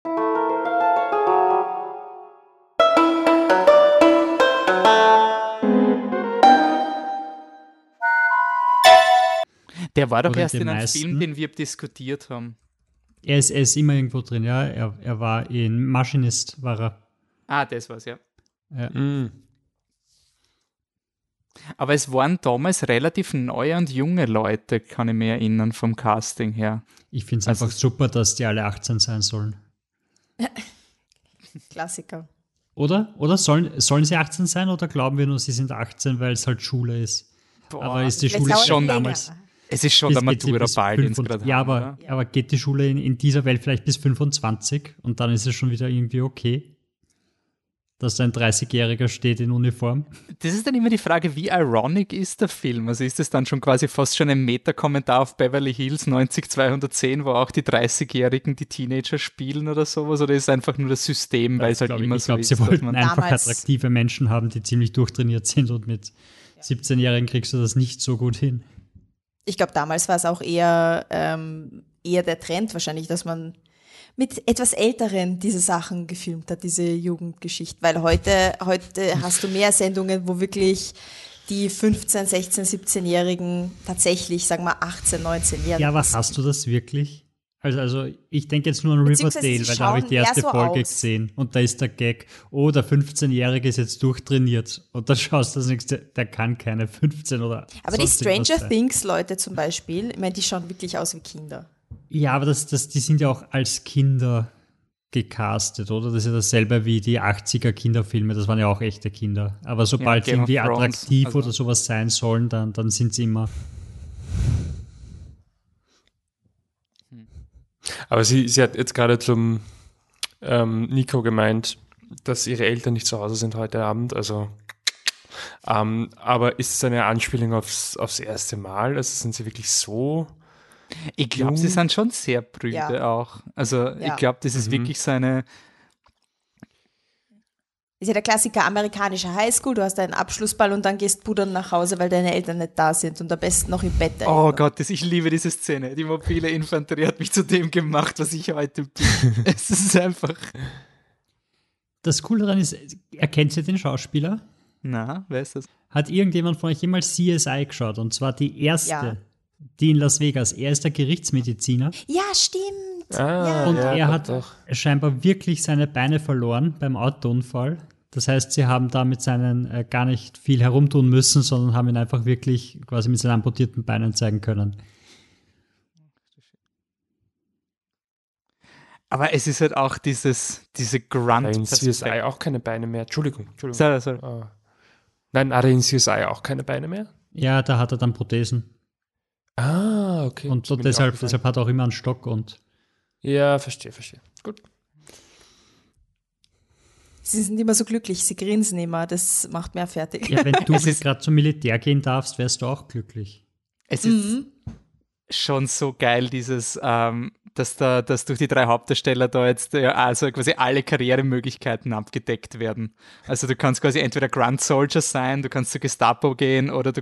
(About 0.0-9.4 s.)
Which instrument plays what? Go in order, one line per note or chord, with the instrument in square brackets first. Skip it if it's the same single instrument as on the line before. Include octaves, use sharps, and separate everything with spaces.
[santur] E4
A3
A#4
C5
F5
A5
C#5
G#4
F#3
G3
[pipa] E5
E4
E4
F#3
D5
E4
C5
F#3
A3
[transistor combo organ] G#3 B3 C4
F#4 C5
A#4
[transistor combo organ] B3 D4 [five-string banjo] G5
[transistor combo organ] D#4
[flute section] F5 A#5 F#6
B5 C6
[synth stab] E5 F#5 A6